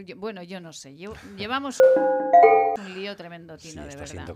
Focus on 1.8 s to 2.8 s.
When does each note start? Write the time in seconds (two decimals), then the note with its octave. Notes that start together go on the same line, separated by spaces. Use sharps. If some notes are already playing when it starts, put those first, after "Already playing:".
Already playing: C5
1.96 D4
2.20 D4
2.33 F5
2.43 A4 G5